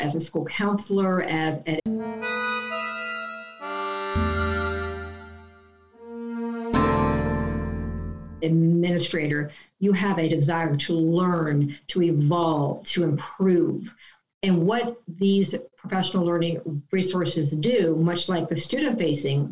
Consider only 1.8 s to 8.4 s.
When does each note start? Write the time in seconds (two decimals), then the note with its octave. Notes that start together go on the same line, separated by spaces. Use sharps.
1.86 A3
1.98 A#3
2.22 B4 D#6
2.71 E5 F6
3.62 G3 D4 F5
4.15 E2 A3
5.96 A#3
6.73 E1 D3 A3 C4 A4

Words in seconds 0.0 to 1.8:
as a school counselor, as an